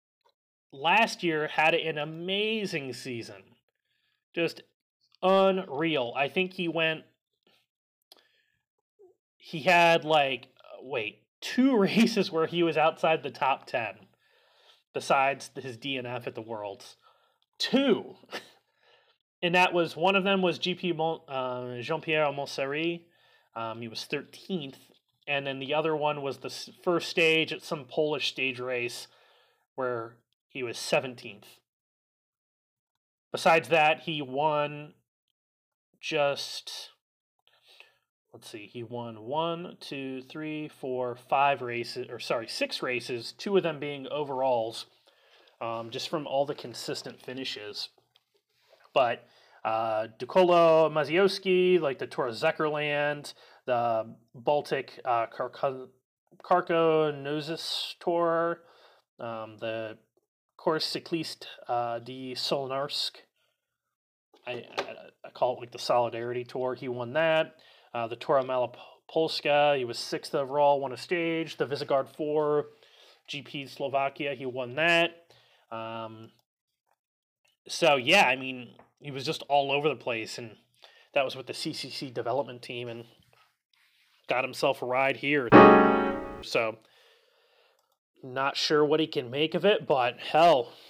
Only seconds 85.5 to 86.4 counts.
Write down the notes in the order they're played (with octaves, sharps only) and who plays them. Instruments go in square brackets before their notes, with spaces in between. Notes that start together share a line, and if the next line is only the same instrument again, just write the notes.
[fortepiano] G3 A3 C#4 D#4 F#4 G#4